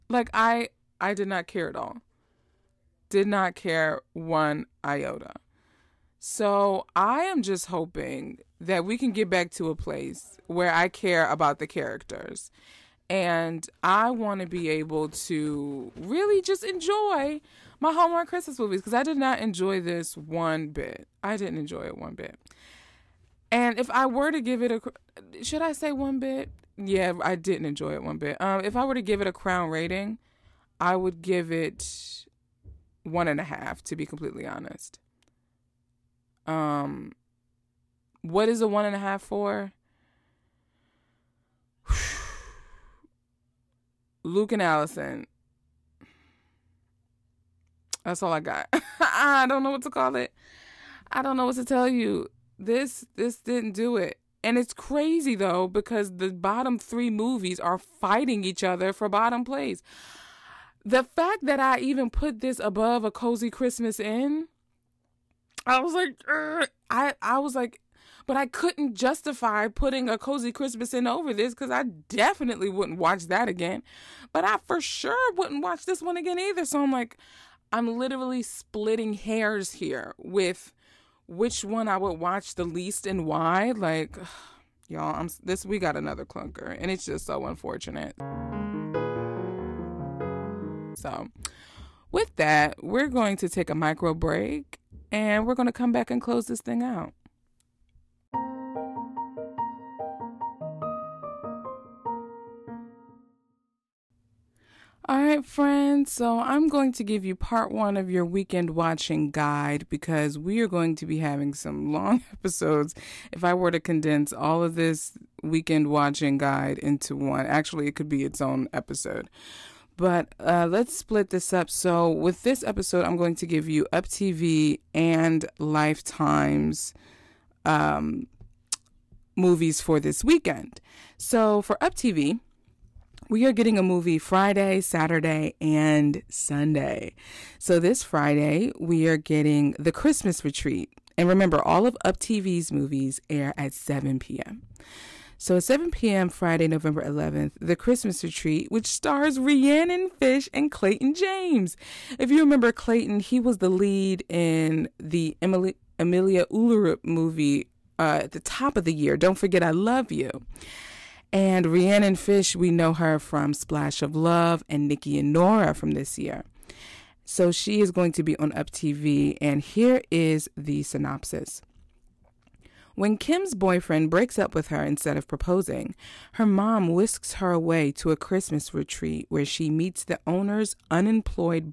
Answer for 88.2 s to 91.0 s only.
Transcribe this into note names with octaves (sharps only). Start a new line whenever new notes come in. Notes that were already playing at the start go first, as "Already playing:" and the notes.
Already playing: C#3 A#4 C#5
D#2
G#3
D#3
A#2 G#4 B4
A#2
F#3
D#2
F3
C#3
F#2 G#4 B4
G#3
D#3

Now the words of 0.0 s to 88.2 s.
Like, I, I did not care at all did not care one iota. So I am just hoping that we can get back to a place where I care about the characters. And I want to be able to really just enjoy my Hallmark Christmas movies because I did not enjoy this one bit. I didn't enjoy it one bit. And if I were to give it a, should I say one bit? Yeah, I didn't enjoy it one bit. Um, if I were to give it a crown rating, I would give it one and a half, to be completely honest. Um, what is a one and a half for? Luke and Alison. That's all I got. I don't know what to call it. I don't know what to tell you. This this didn't do it. And it's crazy though because the bottom 3 movies are fighting each other for bottom place the fact that I even put this above a cozy Christmas Inn, I was like, I I was like, but I couldn't justify putting a cozy Christmas Inn over this because I definitely wouldn't watch that again. But I for sure wouldn't watch this one again either. So I'm like, I'm literally splitting hairs here with which one I would watch the least and why. Like, y'all, I'm this we got another clunker, and it's just so unfortunate.